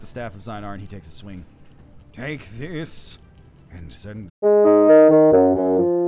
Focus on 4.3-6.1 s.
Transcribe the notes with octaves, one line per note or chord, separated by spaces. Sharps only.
G#3
D#4
D#3
D#3
F#2
F#2
F3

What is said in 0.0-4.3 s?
the staff of Zynar and he takes a swing. Take this and send